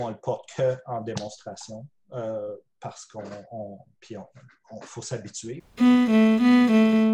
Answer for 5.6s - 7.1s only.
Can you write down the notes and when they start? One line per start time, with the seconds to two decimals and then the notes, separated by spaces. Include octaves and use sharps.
5.80 B3
6.11 A3
6.41 B3
6.72 A3